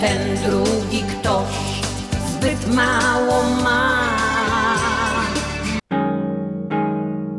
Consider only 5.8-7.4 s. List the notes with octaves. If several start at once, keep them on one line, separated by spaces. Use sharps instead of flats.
F#2 D#3 G#3 C#4 G#4
F#2 D#3 G#3 C#4 G#4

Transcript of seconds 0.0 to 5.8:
ten drugi ktoś zbyt mało ma.